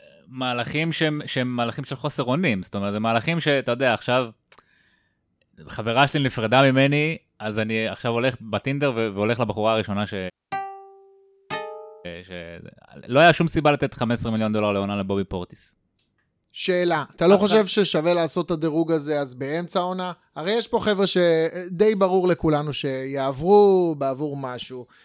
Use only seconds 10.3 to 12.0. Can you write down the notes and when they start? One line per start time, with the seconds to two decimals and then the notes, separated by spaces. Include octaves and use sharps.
10.52 G4
11.50 G#4 A4 D#5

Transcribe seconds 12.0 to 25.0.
ש... לא היה שום סיבה לתת 15 מיליון דולר לעונה לבובי פורטיס. שאלה, אתה לא חושב ששווה לעשות את הדירוג הזה אז באמצע העונה? הרי יש פה חבר'ה שדי ברור לכולנו שיעברו בעבור משהו.